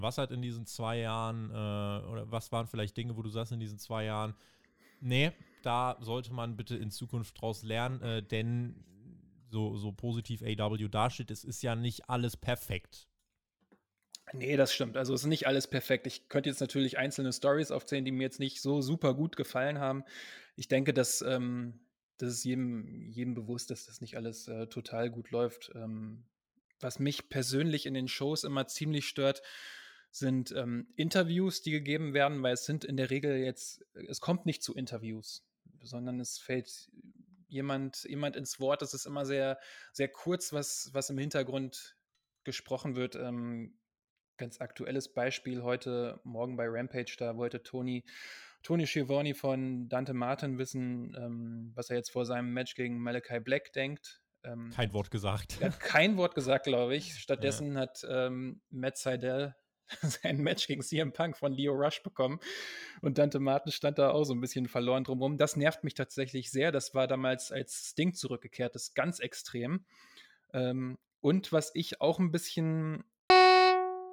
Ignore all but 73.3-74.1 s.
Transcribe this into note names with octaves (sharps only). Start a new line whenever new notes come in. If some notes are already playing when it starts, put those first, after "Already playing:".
Already playing: F#4